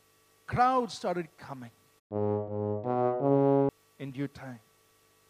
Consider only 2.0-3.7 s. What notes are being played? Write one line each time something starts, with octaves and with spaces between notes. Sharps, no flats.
G#2
G#2
B2
C#3